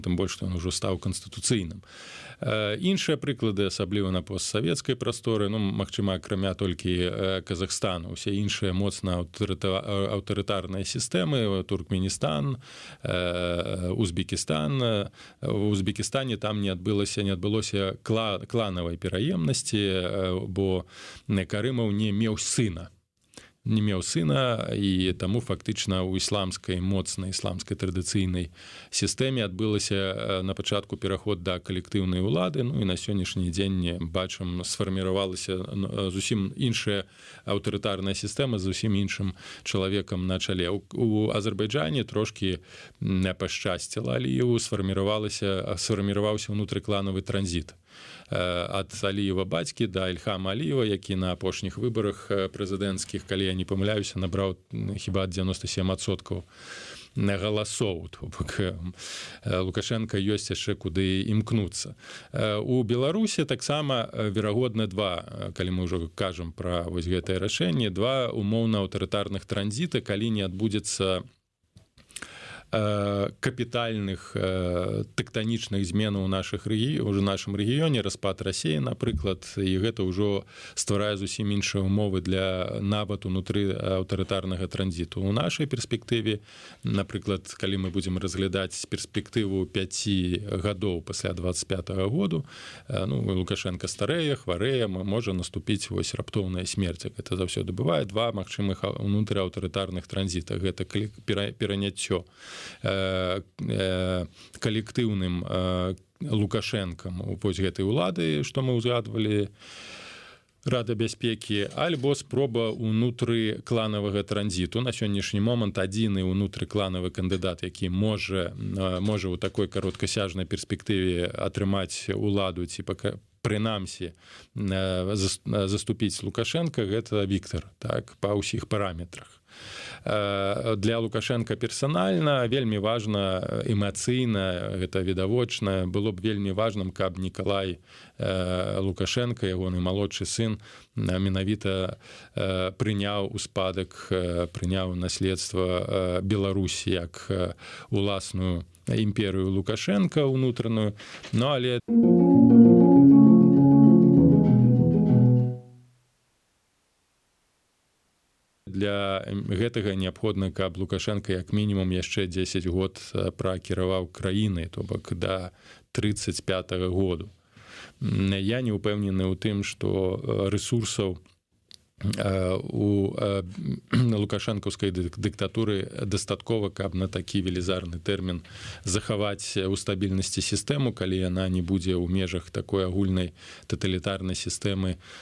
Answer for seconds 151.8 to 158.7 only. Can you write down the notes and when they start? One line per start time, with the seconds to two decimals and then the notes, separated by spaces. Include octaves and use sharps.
151.88 A#3
152.03 F3
152.19 C#4
152.34 A#2
152.50 A#3
152.65 F3
152.80 C#4
152.96 C#3
153.11 A3
153.26 F3
153.40 C#3
153.56 C#3
153.71 A3
153.87 F3
154.02 C#3
154.17 E2
154.32 G#3
154.47 B2
154.64 B3
154.79 E2
154.94 G#3
155.09 B2